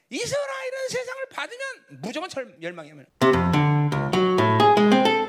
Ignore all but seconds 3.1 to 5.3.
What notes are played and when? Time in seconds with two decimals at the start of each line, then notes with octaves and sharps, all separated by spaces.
3.21 C3
3.33 F2
3.53 D3
3.92 C#2
4.13 F#3
4.38 A2
4.60 G#4
4.77 G#3
4.92 C4
5.05 A4